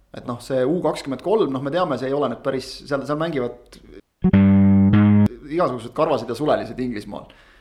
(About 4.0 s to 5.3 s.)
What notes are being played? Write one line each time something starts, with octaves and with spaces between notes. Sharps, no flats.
F#3
G2 G3
G#2 G#3